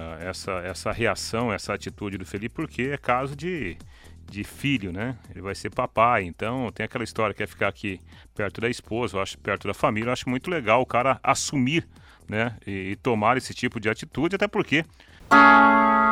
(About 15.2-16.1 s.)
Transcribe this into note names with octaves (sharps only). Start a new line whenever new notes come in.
A3 C#4 G#4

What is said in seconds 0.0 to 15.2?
essa, essa reação, essa atitude do Felipe, porque é caso de, de filho, né? Ele vai ser papai, então tem aquela história que é ficar aqui perto da esposa, acho, perto da família. Eu acho muito legal o cara assumir, né? E, e tomar esse tipo de atitude, até porque